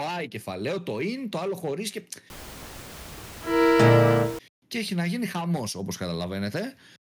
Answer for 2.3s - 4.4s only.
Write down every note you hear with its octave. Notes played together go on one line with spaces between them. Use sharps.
E4 A#4
A#2 D3 G#3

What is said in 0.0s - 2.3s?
I κεφαλαίο, το in, το άλλο χωρίς και,